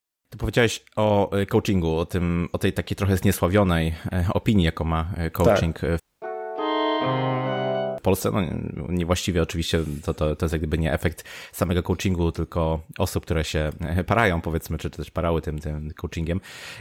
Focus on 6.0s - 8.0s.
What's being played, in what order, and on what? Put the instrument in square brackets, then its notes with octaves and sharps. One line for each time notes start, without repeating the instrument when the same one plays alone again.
[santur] A3 F#4 A4
[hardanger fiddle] D#4 C6 [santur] G#4 E5 [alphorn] A4
[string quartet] C3 [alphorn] D#3 [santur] G#3 A#3 C5
[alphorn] G3 [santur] E5 [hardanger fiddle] F#5